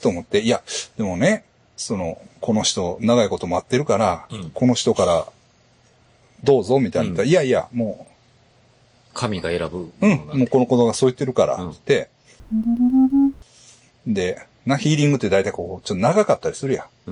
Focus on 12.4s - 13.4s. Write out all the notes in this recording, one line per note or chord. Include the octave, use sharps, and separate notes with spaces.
A3
A#3
B3
C4
C#4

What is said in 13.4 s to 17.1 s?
で、な、ヒーリングって大体こう、ちょっと長かったりするやん。